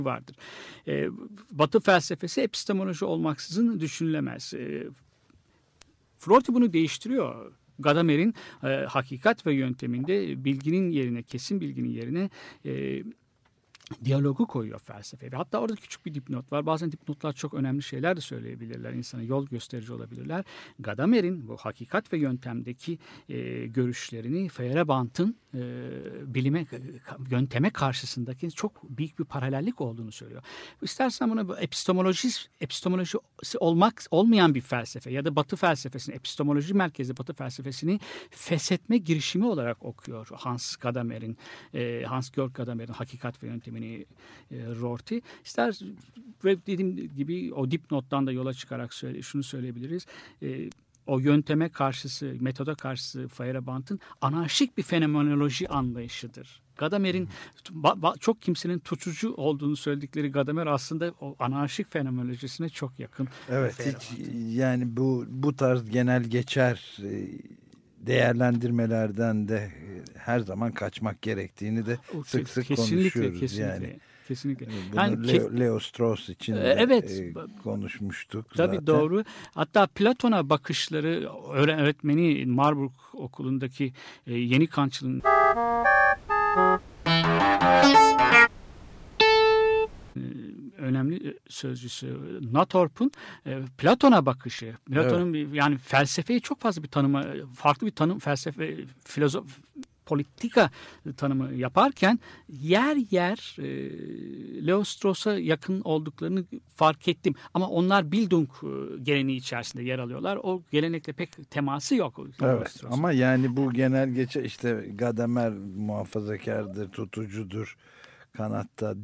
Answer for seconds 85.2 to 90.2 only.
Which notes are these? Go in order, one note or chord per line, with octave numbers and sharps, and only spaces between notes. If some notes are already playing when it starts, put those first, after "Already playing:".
G4 G#4 E5
A#3
C#5 D5 G5
G#4 A5
F#3 G#4
E3
E2
G2
F2
C#4
A4
B2
A#3
A4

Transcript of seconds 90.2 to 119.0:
e, önemli e, sözcüsü Nathorp'un e, Platon'a bakışı. Platon'un bir- yani felsefeyi çok fazla bir tanıma, farklı bir tanım felsefe, filozof politika tanımı yaparken yer yer e, Leo Strauss'a yakın olduklarını fark ettim. Ama onlar Bildung e, geleneği içerisinde yer alıyorlar. O gelenekle pek teması yok. Evet ama yani bu genel geçer işte Gadamer muhafazakardır, tutucudur kanatta